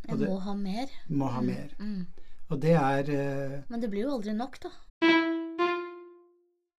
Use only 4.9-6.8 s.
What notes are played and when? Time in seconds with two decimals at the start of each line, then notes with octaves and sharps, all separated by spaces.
5.02 E4
5.59 F4